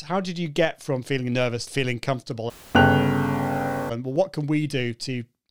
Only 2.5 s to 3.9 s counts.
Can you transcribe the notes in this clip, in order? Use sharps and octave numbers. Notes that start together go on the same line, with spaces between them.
G1 C#3 A4 G5 F#6 F7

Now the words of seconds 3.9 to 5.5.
And what can we do to